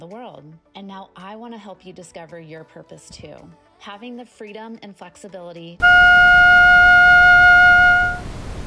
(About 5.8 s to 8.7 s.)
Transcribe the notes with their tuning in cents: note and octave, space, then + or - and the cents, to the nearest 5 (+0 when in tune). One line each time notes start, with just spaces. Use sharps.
F5 +45